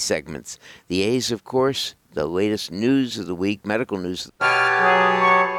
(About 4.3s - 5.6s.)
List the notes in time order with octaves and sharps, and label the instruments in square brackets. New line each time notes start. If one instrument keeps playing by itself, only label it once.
[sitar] B2 [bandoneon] G4 C#5 A5 [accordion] F6
[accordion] F#3 [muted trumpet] G#4
[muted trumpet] C#6